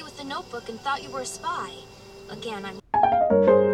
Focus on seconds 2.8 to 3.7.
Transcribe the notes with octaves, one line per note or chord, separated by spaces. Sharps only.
G#5
G5
F5
D#5
G2 A#4 C#5
G2 G#4 C5